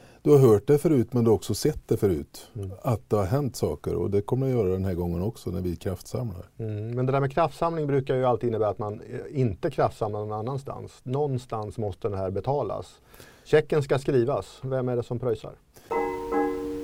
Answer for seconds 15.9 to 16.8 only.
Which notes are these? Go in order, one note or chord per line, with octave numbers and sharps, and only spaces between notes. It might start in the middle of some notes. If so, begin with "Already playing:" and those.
D4 F#4 A#4 A#5
D4 F#4 A#4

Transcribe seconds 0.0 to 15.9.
du har hört det förut men du har också sett det förut. Mm. Att det har hänt saker och det kommer att göra den här gången också när vi kraftsamlar. Mm. Men det där med kraftsamling brukar ju alltid innebära att man eh, inte kraftsamlar någon annanstans. Någonstans måste det här betalas. Checken ska skrivas. Vem är det som pröjsar?